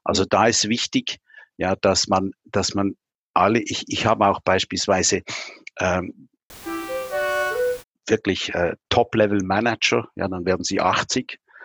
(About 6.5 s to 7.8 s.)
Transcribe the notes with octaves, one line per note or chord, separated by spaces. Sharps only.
E4 G4
C5
F#4 D5
A4
B4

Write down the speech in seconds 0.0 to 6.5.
Also da ist wichtig, ja, dass man, dass man alle, ich, ich habe auch beispielsweise ähm,